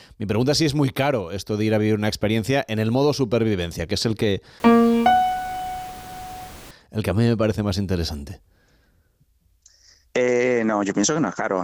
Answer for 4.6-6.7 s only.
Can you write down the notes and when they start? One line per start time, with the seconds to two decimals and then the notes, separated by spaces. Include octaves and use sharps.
4.64 A#3
5.06 F#5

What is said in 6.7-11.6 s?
el que a mí me parece más interesante. Eh, no, yo pienso que no es caro.